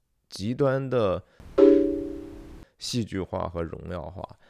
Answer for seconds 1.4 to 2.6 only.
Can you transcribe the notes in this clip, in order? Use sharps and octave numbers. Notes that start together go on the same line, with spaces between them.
D4 E4 G4 G#4 C#5